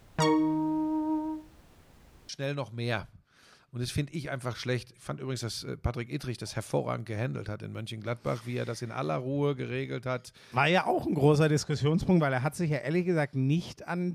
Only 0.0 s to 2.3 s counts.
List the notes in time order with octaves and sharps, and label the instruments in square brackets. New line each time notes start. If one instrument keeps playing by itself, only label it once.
[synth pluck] D#3 A#5 C#6 [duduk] D#4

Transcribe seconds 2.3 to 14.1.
schnell noch mehr. Und das finde ich einfach schlecht. Ich fand übrigens, dass äh, Patrick Ittrich das hervorragend gehandelt hat in Mönchengladbach, wie er das in aller Ruhe geregelt hat. War ja auch ein großer Diskussionspunkt, weil er hat sich ja ehrlich gesagt nicht an